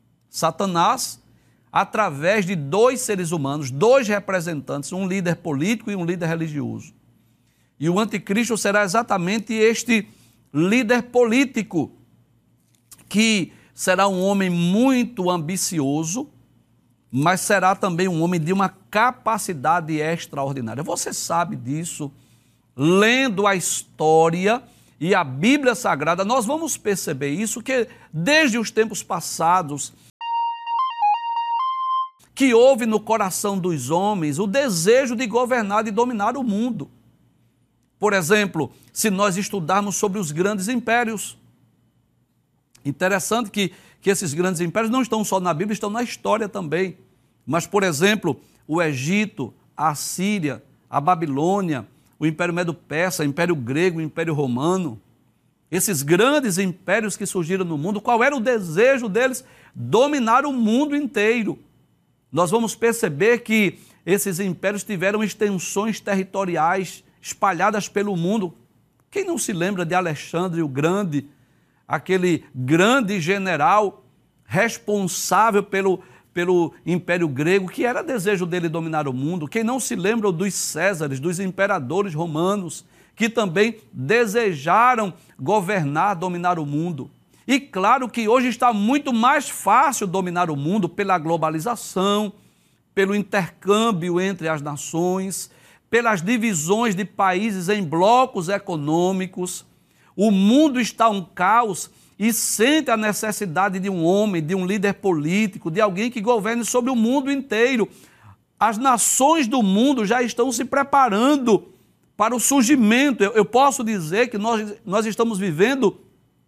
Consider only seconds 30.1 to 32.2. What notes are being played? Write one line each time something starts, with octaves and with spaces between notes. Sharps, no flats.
A#5
A#5
C6
A#5
G#5
A#5
A#5
C6